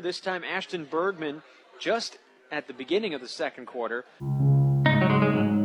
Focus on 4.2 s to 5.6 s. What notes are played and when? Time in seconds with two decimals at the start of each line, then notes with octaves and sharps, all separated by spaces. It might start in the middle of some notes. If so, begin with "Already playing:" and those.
Already playing: C#2
4.39 C#3
4.86 G#2 D#4
5.02 F#3
5.10 G#3
5.22 G#3
5.33 G#2 F#3